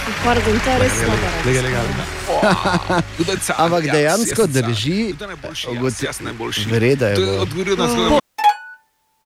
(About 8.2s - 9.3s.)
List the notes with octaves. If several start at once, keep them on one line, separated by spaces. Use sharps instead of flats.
A5
G#5
F#6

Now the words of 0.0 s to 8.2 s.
pardon, to je res slabo. Lega. Ampak dejansko drži, Jaz najboljši. Vreda je. To je odgovoril na svoje Po,